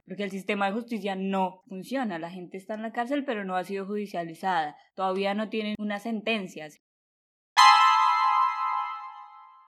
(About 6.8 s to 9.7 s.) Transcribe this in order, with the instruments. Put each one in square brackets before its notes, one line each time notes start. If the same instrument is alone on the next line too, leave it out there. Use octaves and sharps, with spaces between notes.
[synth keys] G#5 A5 B5 C6 D#6 E6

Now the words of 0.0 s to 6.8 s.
Porque el sistema de justicia no funciona. La gente está en la cárcel pero no ha sido judicializada. Todavía no tienen unas sentencias.